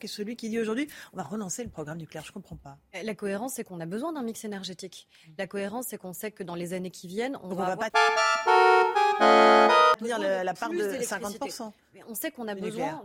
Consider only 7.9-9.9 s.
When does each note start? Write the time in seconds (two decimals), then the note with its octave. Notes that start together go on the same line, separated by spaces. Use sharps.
7.95 A4 F5 G#5 A5 D6
8.16 E5 A5 D6 F6
8.47 F#4 A4 A#4
8.95 G4 G#4 G#5
9.20 A3 C#4 F4 D#5 F#5 G#5
9.68 A#4 B4 D#5 D#6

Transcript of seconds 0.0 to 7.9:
et celui qui dit aujourd'hui on va relancer le programme nucléaire Je ne comprends pas. La cohérence, c'est qu'on a besoin d'un mix énergétique. La cohérence, c'est qu'on sait que dans les années qui viennent, on Donc va, pas